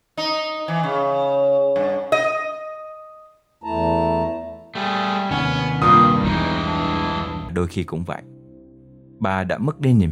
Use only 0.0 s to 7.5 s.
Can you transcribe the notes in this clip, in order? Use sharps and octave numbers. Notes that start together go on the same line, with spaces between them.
D#4
E3
C#3
G2
D#5
E2 A3 E4 A5 A#5
G3 A3 G#4
D#2 C3 D#3 B3 C#4
G2 A#2 D#6
B1 E2 G2 E3 G#3 D#4
D4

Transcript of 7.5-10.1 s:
đôi khi cũng vậy bà đã mất đi niềm